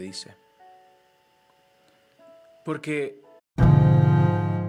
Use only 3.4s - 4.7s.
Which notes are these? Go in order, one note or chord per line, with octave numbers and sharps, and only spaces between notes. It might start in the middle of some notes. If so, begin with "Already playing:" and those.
G#2 B2 D3 F3